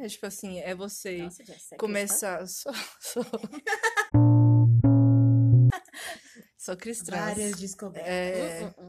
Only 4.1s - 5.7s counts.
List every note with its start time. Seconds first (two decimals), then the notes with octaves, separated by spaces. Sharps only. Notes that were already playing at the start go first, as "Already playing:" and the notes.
4.14 A#2 D4
4.83 A#2 C#4
5.52 B2